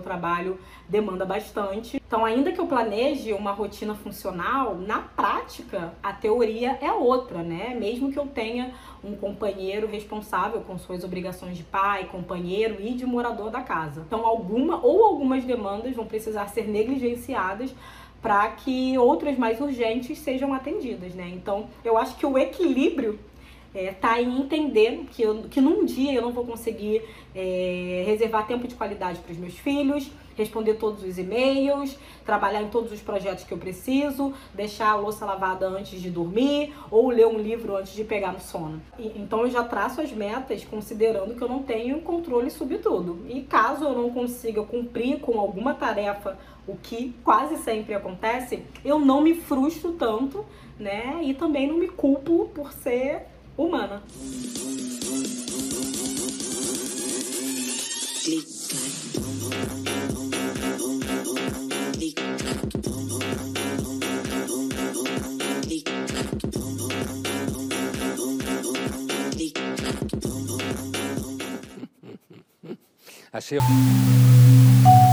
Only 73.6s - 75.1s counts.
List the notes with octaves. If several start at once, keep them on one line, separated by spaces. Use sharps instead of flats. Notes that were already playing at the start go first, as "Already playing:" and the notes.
Already playing: B2 A5
C4
G3
B2
B2
C4
G3
A2 F#5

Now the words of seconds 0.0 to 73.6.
trabalho demanda bastante. Então, ainda que eu planeje uma rotina funcional, na prática a teoria é outra, né? Mesmo que eu tenha um companheiro responsável com suas obrigações de pai, companheiro e de morador da casa. Então, alguma ou algumas demandas vão precisar ser negligenciadas para que outras mais urgentes sejam atendidas, né? Então, eu acho que o equilíbrio é, tá em entender que, eu, que num dia eu não vou conseguir é, reservar tempo de qualidade para os meus filhos, responder todos os e-mails, trabalhar em todos os projetos que eu preciso, deixar a louça lavada antes de dormir ou ler um livro antes de pegar no sono. E, então eu já traço as metas considerando que eu não tenho controle sobre tudo. E caso eu não consiga cumprir com alguma tarefa, o que quase sempre acontece, eu não me frustro tanto, né? E também não me culpo por ser humana. Achei